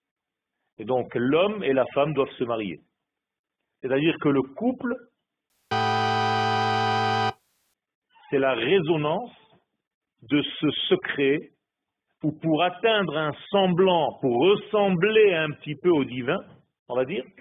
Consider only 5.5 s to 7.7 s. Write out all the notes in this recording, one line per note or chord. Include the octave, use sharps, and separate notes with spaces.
A2 G4 F#5 G5 B5 D#6